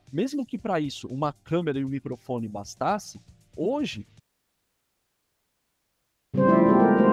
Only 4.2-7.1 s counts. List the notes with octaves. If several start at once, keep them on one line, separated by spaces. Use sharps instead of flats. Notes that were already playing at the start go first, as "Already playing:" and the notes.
C#3 G3 C4 D4 C5
F3 A3 E4 D5 E5
G#3 A3 B3 G4 A4
A#4
G#3 A3 D#4 F#4 C5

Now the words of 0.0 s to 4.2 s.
mesmo que para isso uma câmera e um microfone bastasse, hoje